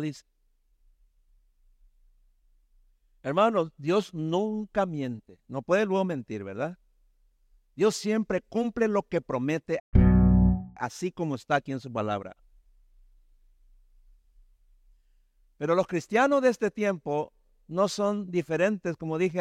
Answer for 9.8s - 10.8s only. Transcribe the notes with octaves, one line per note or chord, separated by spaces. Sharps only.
B1 G2 B2 F#3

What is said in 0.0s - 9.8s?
dice. Hermanos, Dios nunca miente. No puede luego mentir, ¿verdad? Dios siempre cumple lo que promete,